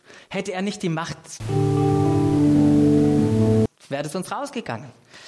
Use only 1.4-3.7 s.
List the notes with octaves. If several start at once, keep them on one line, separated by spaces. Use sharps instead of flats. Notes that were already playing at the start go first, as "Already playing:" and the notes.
Already playing: A2
D3 G4
D3
G4
G2
E4
G2
D3 D4
A3
G2 B3
D3 A3
G2 B3
A2 A3
A2 A3
B3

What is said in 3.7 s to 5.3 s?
wäre es uns rausgegangen.